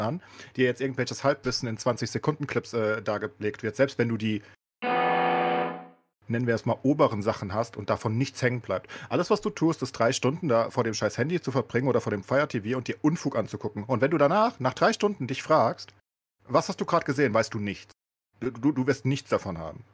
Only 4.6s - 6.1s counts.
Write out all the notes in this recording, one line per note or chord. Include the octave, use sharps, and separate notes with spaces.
F2 B3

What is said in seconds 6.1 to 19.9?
nennen wir es mal oberen Sachen hast und davon nichts hängen bleibt. Alles, was du tust, ist drei Stunden da vor dem scheiß Handy zu verbringen oder vor dem Fire TV und dir Unfug anzugucken. Und wenn du danach, nach drei Stunden, dich fragst, was hast du gerade gesehen, weißt du nichts. Du, du, du wirst nichts davon haben.